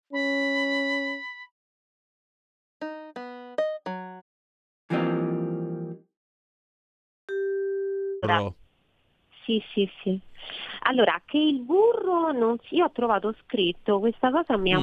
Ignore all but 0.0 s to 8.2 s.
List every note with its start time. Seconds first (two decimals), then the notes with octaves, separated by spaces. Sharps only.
0.13 C#4 B5
2.81 D#4
3.16 B3
3.58 D#5
3.86 F#3
4.90 E3 F3 G3 A#3 C4 D#4
7.29 G4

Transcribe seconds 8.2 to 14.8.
Allora, sì, sì, sì. Allora, che il burro non si... Io ho trovato scritto, questa cosa mi ha mm.